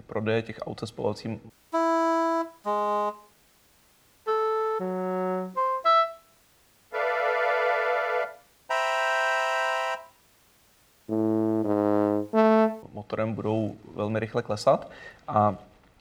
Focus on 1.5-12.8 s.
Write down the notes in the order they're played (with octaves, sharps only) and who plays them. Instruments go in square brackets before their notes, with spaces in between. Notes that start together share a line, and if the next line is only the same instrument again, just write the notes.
[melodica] E4
G#3
[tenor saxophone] A4
F#3
C5
E5
[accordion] A4 B4 D5 E5 F5
[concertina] C5 E5 G5 A#5 B5
[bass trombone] A2
G#2
A3